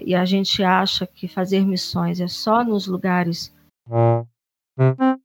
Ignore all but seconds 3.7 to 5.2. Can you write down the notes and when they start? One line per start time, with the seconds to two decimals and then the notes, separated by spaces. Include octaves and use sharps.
3.89 A#2
4.79 C3
5.01 C4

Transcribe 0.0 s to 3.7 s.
e a gente acha que fazer missões é só nos lugares